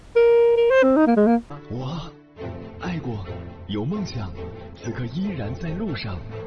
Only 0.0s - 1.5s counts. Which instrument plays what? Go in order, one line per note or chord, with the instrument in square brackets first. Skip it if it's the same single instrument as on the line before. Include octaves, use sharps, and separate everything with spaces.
[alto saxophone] A#4
A#4
C5
C4
D#4
A#3
G#3
A#3